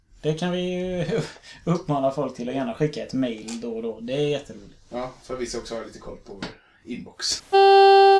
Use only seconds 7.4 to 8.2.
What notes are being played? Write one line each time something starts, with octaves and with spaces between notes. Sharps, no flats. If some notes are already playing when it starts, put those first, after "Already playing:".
G4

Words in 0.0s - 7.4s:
Det kan vi ju uppmana folk till att gärna skicka ett mail då och då. Det är jätteroligt. Ja, för vi ska också ha lite koll på vår inbox.